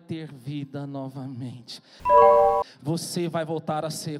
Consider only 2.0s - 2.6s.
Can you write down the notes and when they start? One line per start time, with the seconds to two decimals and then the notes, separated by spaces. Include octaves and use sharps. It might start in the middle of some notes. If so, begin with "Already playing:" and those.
2.05 B5
2.09 D5
2.14 A#4
2.18 C#6
2.22 G5